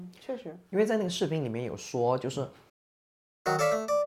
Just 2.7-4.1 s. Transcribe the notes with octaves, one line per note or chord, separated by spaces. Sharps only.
D#3 F#3 F#4
A4 C#5 D5 F5 A5 B5
A3
D5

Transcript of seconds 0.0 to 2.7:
确实，因为在那个视频里面有说，就是